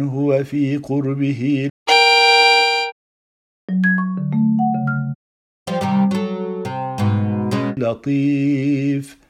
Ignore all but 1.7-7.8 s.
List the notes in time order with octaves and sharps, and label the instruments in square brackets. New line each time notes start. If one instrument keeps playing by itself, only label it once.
[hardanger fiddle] A#4 G5
[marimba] F#3
G#6
C#6
D3
A3
F#5
C#3
F6
[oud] F3 G3
C3 D#3 G3
F#3 A4
C3
G#2 B2
B2 G#3 C#4